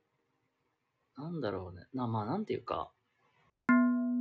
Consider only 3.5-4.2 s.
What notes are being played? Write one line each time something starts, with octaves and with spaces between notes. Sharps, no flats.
B3